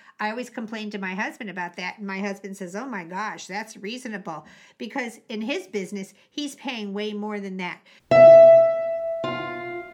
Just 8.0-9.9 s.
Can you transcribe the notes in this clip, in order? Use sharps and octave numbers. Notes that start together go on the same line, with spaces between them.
E5
F4